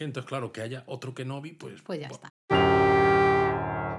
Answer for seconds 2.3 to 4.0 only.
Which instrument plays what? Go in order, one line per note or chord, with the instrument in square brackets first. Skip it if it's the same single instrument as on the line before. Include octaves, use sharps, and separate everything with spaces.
[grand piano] D1 F#2 F7 [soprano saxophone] G4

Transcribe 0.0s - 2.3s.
Entonces, claro, que haya otro Kenobi, pues, Pues ya está.